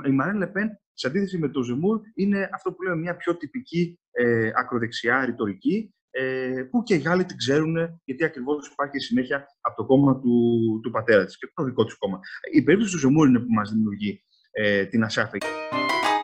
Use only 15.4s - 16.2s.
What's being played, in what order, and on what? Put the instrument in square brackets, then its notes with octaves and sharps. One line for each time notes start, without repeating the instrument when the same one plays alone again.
[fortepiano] D#4 A#4 [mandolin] D#5
[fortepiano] C3 D4 [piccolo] C6
[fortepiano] E4 F#4 [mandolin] B5
[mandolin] D#4 G#4 D#6 [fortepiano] B5 D6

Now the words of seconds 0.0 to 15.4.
η Μαρέν Λεπέν σε αντίθεση με το Ζεμούρ είναι αυτό που λέμε μια πιο τυπική ε, ακροδεξιά ρητορική ε, που και οι Γάλλοι την ξέρουν γιατί ακριβώς υπάρχει συνέχεια από το κόμμα του, του πατέρα της και το δικό της κόμμα. Η περίπτωση του Ζεμούρ είναι που μας δημιουργεί ε, την ασάφεια